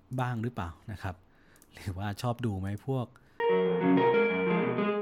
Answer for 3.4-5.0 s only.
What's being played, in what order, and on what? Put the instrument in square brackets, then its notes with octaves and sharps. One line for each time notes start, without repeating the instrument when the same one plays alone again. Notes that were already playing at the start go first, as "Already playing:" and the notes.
Already playing: [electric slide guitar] A#4
F#3
F2
C#3 F#3
B2 A#4
G#3 A#4
F#2
F3 G#3
B2
G#3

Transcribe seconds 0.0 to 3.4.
บ้างหรือเปล่านะครับหรือว่าชอบดูไหมพวก